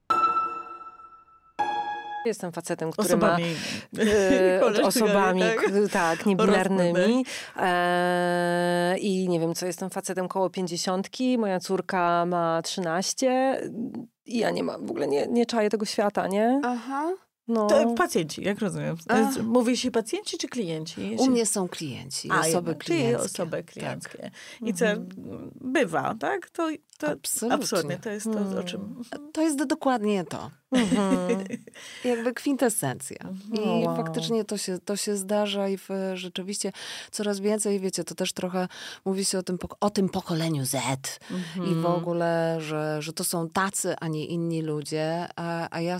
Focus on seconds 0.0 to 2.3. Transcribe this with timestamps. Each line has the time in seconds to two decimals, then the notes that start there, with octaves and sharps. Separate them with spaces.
0.10 E6
1.59 G#5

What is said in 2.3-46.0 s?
Jestem facetem, który osobami. ma... E, osobami, tak, tak niebinarnymi. E, I nie wiem, co jestem facetem koło pięćdziesiątki. Moja córka ma trzynaście. I ja nie mam, w ogóle nie, nie czaję tego świata, nie? Aha. No. To pacjenci, jak rozumiem. Ach. Mówi się pacjenci czy klienci? U mnie są klienci, A, osoby klienckie. osoby klienckie. Tak. I co mhm. bywa, tak? To, to absolutnie. absolutnie. To jest to, o czym... Mm. To jest dokładnie to. Mhm. Jakby kwintesencja. I oh, wow. faktycznie to się, to się zdarza i w, rzeczywiście coraz więcej, wiecie, to też trochę mówi się o tym, o tym pokoleniu Z mhm. i w ogóle, że, że to są tacy, a nie inni ludzie, a, a ja